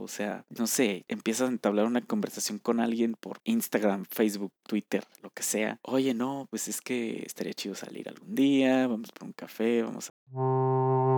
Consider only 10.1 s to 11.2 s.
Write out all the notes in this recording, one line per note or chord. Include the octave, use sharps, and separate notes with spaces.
C3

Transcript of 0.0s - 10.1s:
O sea, no sé, empiezas a entablar una conversación con alguien por Instagram, Facebook, Twitter, lo que sea. Oye, no, pues es que estaría chido salir algún día, vamos por un café, vamos